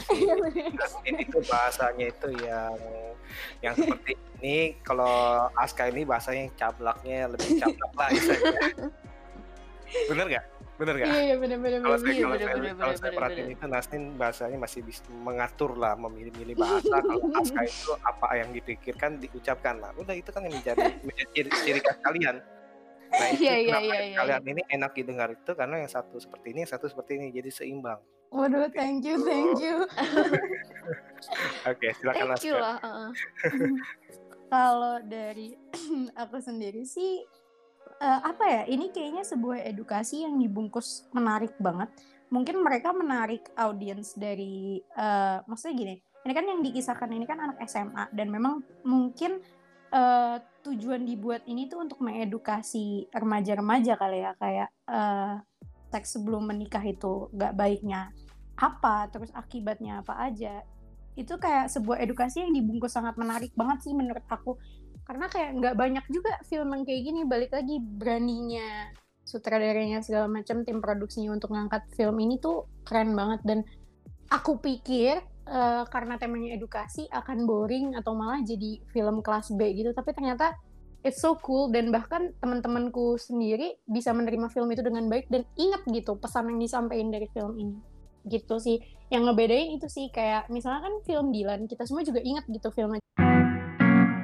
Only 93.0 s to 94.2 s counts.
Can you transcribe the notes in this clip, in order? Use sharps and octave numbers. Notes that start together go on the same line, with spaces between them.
F#2 E3 B3 F#4
B2 F#3 A#3 C#4